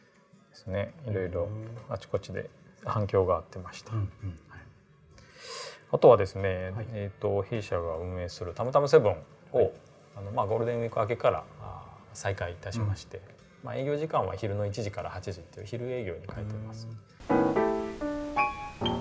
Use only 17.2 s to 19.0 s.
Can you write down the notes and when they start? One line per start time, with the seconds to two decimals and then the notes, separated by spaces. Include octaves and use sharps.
17.29 A2 D#3 B3 C#4
17.56 A3 E4 G4 A4
18.01 D4
18.36 G#5 C#6 D7 D#7
18.81 D#1 F2 G7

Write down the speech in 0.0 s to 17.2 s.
すね、いろいろあちこちで反響があってました、うんうんはい。あとはですね、はい。えー、と弊社が運営する「たむたむセブンを、あのまあ、ゴールデンウィーク明けから再開いたしまして、まあ、営業時間は昼の1時から8時っていう昼営業に変えてます。